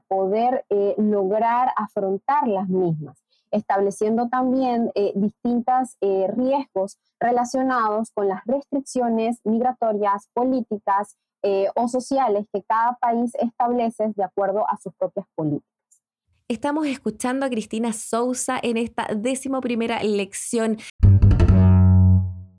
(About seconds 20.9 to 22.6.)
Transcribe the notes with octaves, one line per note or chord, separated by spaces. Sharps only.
G2
G2
F#2
F2
F#2